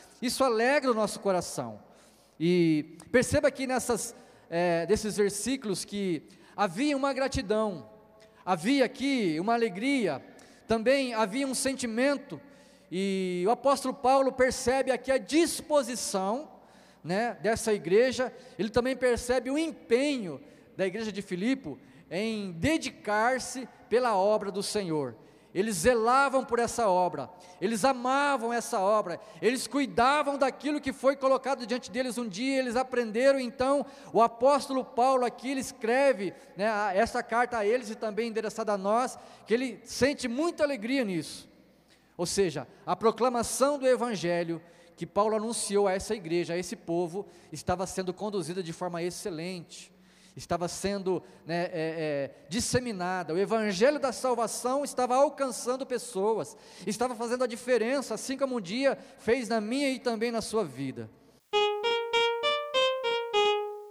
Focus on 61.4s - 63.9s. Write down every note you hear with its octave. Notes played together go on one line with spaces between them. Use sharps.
G#4
A#4
A#4
D5
C5
A#4
G#4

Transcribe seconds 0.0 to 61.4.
isso alegra o nosso coração. E perceba aqui nessas, é, desses versículos que havia uma gratidão, havia aqui uma alegria, também havia um sentimento, e o apóstolo Paulo percebe aqui a disposição né, dessa igreja, ele também percebe o empenho da igreja de Filipe em dedicar-se pela obra do Senhor. Eles zelavam por essa obra, eles amavam essa obra, eles cuidavam daquilo que foi colocado diante deles um dia, eles aprenderam então. O apóstolo Paulo aqui ele escreve né, essa carta a eles e também endereçada a nós, que ele sente muita alegria nisso. Ou seja, a proclamação do Evangelho que Paulo anunciou a essa igreja, a esse povo, estava sendo conduzida de forma excelente, estava sendo né, é, é, disseminada, o evangelho da salvação estava alcançando pessoas, estava fazendo a diferença, assim como um dia fez na minha e também na sua vida.